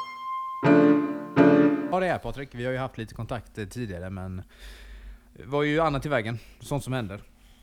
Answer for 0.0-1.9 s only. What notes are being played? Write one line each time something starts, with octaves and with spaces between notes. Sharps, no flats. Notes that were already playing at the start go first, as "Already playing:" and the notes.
Already playing: C6
C#3 F3 A3 D4
C#3 F3 A3 D4